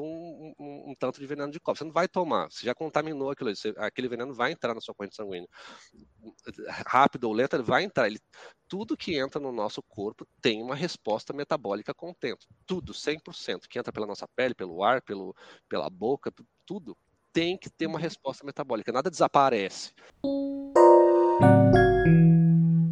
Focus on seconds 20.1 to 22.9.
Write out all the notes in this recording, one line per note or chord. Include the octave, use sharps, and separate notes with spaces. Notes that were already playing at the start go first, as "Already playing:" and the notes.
C#4
F4 B4 C5 D5 D#5 A#5
A2 C#3 F#3 C4 D5 F#5
G1 F#4 F5 G#6
E3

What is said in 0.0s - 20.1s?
um, um, um, tanto de veneno de cobra. Você não vai tomar, você já contaminou aquilo, você, aquele veneno vai entrar na sua corrente sanguínea. Rápido ou lento, ele vai entrar. Ele, tudo que entra no nosso corpo tem uma resposta metabólica com o tempo. Tudo, 100%, que entra pela nossa pele, pelo ar, pelo, pela boca, tudo tem que ter uma resposta metabólica. Nada desaparece.